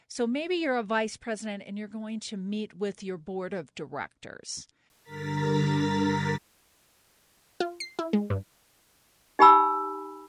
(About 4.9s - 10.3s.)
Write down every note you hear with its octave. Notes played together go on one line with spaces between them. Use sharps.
G2 D3 A#4 A#5 A6 B6
F4
C7
E4
G#3
G2
D#4 G4 G#5 B5 E6